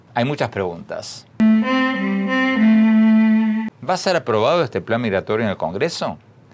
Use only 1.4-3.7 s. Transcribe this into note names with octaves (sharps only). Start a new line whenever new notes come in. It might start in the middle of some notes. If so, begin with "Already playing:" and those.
Already playing: A3
C4
G3
C4
A3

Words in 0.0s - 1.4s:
hay muchas preguntas.